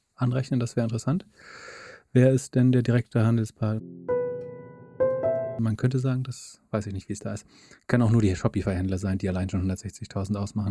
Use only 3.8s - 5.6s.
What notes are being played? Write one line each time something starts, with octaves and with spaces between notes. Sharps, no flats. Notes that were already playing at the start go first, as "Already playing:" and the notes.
Already playing: C3 F3
B4
C5
E5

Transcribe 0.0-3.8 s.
anrechnen. Das wäre interessant. Wer ist denn der direkte Handelspartner?